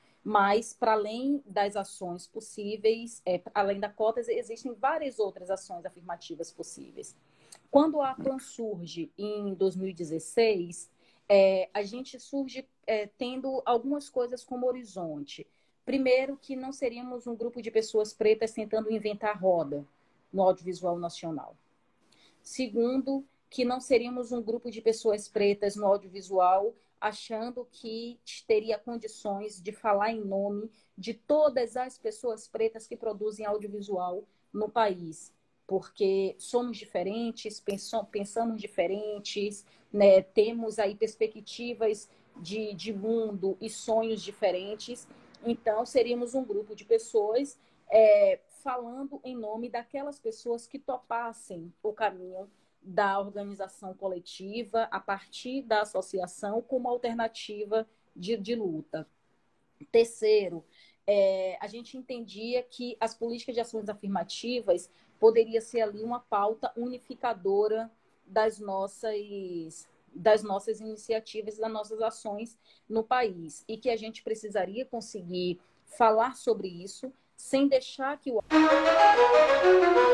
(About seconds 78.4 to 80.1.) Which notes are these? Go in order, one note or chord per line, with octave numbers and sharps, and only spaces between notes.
D#4
C#5
E5
G#5
B4
D#5
C#5
F#4
F4
B4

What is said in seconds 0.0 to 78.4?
mas para além das ações possíveis, é, além da cotas, existem várias outras ações afirmativas possíveis. Quando a PAN surge em 2016, é, a gente surge é, tendo algumas coisas como horizonte. Primeiro, que não seríamos um grupo de pessoas pretas tentando inventar roda no audiovisual nacional. Segundo, que não seríamos um grupo de pessoas pretas no audiovisual achando que teria condições de falar em nome de todas as pessoas pretas que produzem audiovisual no país, porque somos diferentes, pensamos diferentes, né? temos aí perspectivas de, de mundo e sonhos diferentes. Então, seríamos um grupo de pessoas é, falando em nome daquelas pessoas que topassem o caminho da organização coletiva a partir da associação como alternativa de, de luta. Terceiro, é, a gente entendia que as políticas de ações afirmativas poderia ser ali uma pauta unificadora das nossas das nossas iniciativas, das nossas ações no país e que a gente precisaria conseguir falar sobre isso sem deixar que o